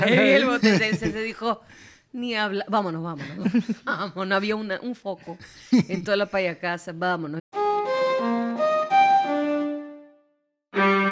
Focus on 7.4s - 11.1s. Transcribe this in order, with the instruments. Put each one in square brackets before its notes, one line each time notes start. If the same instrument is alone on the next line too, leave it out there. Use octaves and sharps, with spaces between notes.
[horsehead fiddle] G#4
C5
A#3
D#5
G5
D4
[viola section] G3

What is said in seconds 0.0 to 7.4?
le vi el potencial. César dijo, ni habla, vámonos, vámonos. Vámonos, había una- un foco en toda la payacasa, vámonos.